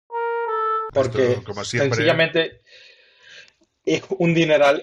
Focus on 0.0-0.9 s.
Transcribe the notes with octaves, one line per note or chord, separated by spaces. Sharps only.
A#4
A4